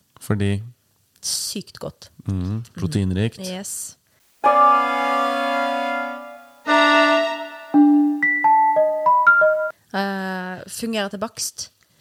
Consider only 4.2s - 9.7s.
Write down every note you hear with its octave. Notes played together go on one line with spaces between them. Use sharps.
B3 C#4 D5 F5 G#5
D4 E5 A#5
D4
B6
A5
D#5
B5
F6
D#5